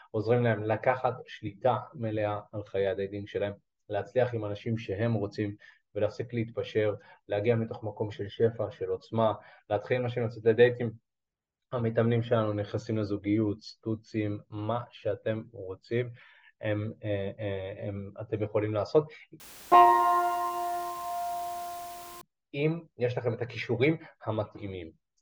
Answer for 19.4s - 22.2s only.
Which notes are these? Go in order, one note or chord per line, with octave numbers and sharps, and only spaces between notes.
F4 A#5